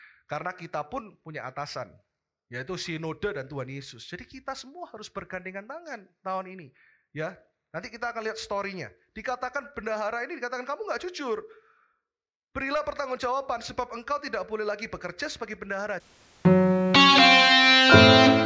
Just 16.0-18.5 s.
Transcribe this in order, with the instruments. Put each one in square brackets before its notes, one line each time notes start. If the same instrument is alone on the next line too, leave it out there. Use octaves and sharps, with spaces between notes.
[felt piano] F#3
[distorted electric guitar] C#4 C#5
[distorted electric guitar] C4 [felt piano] F5
[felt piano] A2 E4 F6